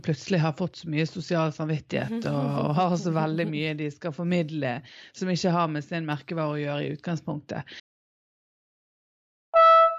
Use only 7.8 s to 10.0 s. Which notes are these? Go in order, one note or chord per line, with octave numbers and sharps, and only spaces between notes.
E5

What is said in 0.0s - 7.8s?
plutselig har fått så mye sosial samvittighet og, og, har så veldig mye de skal formidle som ikke har med sin merkevare å gjøre i utgangspunktet.